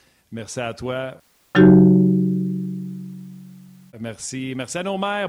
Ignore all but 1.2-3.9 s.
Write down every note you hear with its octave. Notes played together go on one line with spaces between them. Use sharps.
C#3 F#3 D#4 F#4 G4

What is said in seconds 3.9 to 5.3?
Merci. Merci à nos mères.